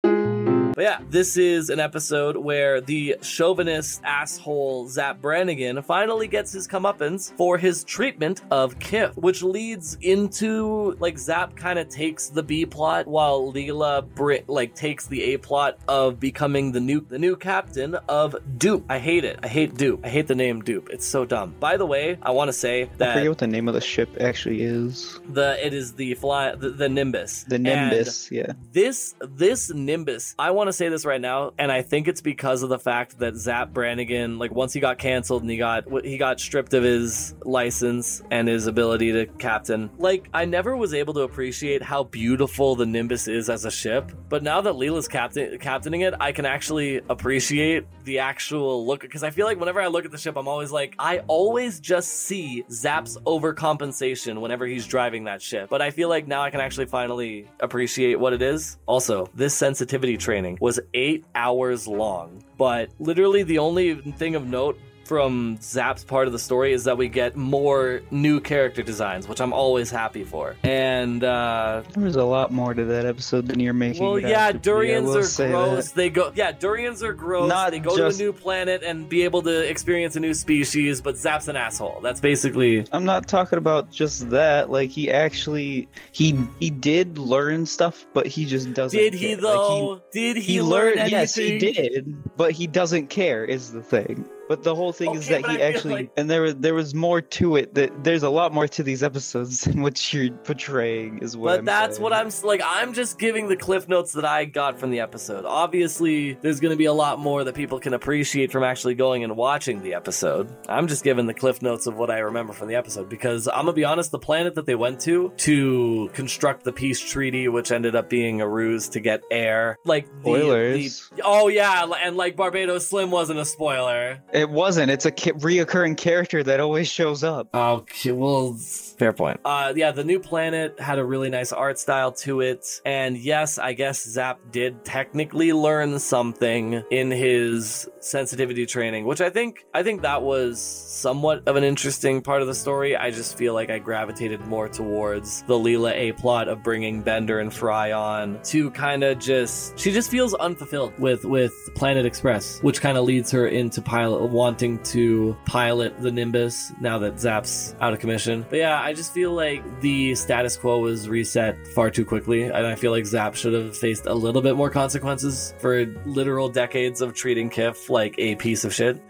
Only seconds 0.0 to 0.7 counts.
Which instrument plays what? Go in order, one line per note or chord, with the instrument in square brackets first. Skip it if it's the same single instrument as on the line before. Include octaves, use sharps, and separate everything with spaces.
[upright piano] G#3 G#4 [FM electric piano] F4
[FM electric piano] A#2
[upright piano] C3 C4 [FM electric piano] F4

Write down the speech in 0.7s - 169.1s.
But yeah, this is an episode where the chauvinist asshole Zapp Brannigan finally gets his comeuppance for his treatment of Kif, which leads into like Zapp kind of takes the B plot while Leela Brit like takes the A plot of becoming the new the new captain of DOOP. I hate it. I hate DOOP. I hate the name DOOP. It's so dumb. By the way, I want to say I that forget what the name of the ship actually is. the it is the fly the, the Nimbus. The And Nimbus, yeah. this this Nimbus, I want to say this right now, and I think it's because of the fact that Zapp Brannigan, like once he got canceled and he got he got stripped of his license and his ability to captain. Like I never was able to appreciate how beautiful the Nimbus is as a ship, but now that Leela's captain captaining it, I can actually appreciate the actual look because I feel like whenever I look at the ship, I'm always like, I always just see Zapp's overcompensation whenever he's driving that ship. But I feel like now I can actually finally appreciate what it is. Also, this sensitivity training was eight hours long, but literally the only thing of note from Zapp's part of the story is that we get more new character designs, which I'm always happy for. And uh There was a lot more to that episode than you're making. well, it yeah, out to be, durians are gross. that. They go, yeah, durians are gross. Not they go just- to a new planet and be able to experience a new species, but Zapp's an asshole. That's basically I'm not talking about just that. Like he actually he he did learn stuff, but he just doesn't. Did he care. Like, though? did he, he, learn learned. Yes, he did, but he doesn't care. Is the thing. But the whole thing is that he I actually like- and there was there was more to it. That there's a lot more to these episodes than what you're portraying. Is what. But I'm that's saying. what I'm like. I'm just giving the cliff notes that I got from the episode. Obviously, there's going to be a lot more that people can appreciate from actually going and watching the episode. I'm just giving the cliff notes of what I remember from the episode because I'm gonna be honest. The planet that they went to to construct the peace treaty, which ended up being a ruse to get air, like the, Spoilers. the- oh yeah, and like Barbados Slim wasn't a spoiler. It wasn't. It's a reoccurring character that always shows up. Okay, well, fair point. Uh, yeah, the new planet had a really nice art style to it, and yes, I guess Zapp did technically learn something in his sensitivity training, which I think I think that was somewhat of an interesting part of the story. I just feel like I gravitated more towards the Leela A plot of bringing Bender and Fry on to kind of just she just feels unfulfilled with with Planet Express, which kind of leads her into pilot wanting to pilot the Nimbus now that Zapp's out of commission. But yeah, I just feel like the status quo was reset far too quickly, and I feel like Zapp should have faced a little bit more consequences for literal decades of treating Kif like a piece of shit.